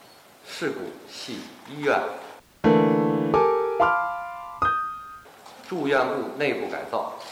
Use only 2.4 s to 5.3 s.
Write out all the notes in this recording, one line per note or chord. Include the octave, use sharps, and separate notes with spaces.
D3 E3 A3 A#3
G4 A4 A#4 G#5 D6
F5 A5 B5 C6 D6 F6
D#6 G6